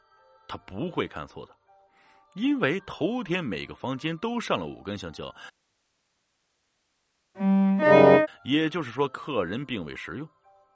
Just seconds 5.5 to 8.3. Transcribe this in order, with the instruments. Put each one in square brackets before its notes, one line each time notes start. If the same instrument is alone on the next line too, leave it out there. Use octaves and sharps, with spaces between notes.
[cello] G3
[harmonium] F#2 C#3 G3 [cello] D#4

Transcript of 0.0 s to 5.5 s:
他不会看错的，因为头天每个房间都上了五根香蕉，